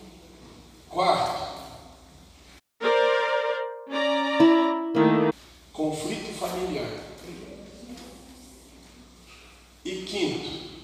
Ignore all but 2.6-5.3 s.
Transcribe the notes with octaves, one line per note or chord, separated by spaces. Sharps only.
A#4 C5 D5
C#4 D5 A#5
E4
D#3 A3 A#3 E4